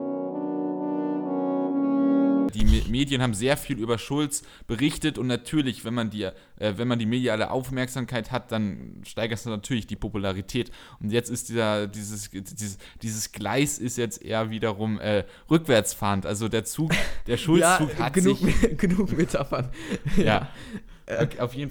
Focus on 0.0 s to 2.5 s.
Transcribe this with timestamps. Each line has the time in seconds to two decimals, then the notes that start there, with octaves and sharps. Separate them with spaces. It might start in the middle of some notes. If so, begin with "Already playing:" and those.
Already playing: F#2 D#3 F#3 B3 C#4
0.32 D4
0.79 D4
1.25 C#4
1.70 G2 E3 G3 A#3 C#4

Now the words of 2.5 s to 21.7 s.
die Me Medien haben sehr viel über Schulz berichtet und natürlich, wenn man die, äh, wenn man die mediale Aufmerksamkeit hat, dann steigert es natürlich die Popularität. Und jetzt ist dieser, dieses, dieses, dieses Gleis ist jetzt eher wiederum äh, rückwärtsfahrend. Also der Zug, der Schulzzug hat genug, sich genug Metaphern. ja. Äh, Auf jeden